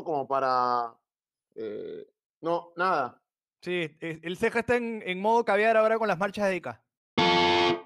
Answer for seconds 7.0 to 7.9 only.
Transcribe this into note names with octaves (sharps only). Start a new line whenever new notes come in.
F4 A4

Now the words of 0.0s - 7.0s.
Como para. eh, no, nada. Sí, eh, el ceja está en, en modo caviar ahora con las marchas de ECA.